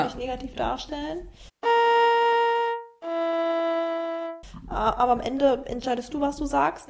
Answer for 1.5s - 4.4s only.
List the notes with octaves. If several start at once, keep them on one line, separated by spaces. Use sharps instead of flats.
A#4
E4